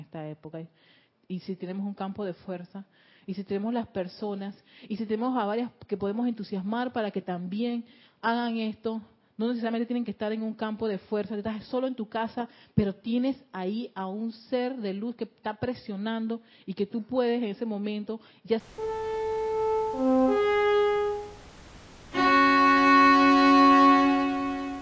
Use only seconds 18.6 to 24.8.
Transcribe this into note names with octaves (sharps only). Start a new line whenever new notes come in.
A4
C4
G#4
C#4 F#4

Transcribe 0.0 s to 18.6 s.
esta época? Y si tenemos un campo de fuerza, y si tenemos las personas, y si tenemos a varias que podemos entusiasmar para que también hagan esto, no necesariamente tienen que estar en un campo de fuerza, estás solo en tu casa, pero tienes ahí a un ser de luz que está presionando y que tú puedes en ese momento, ya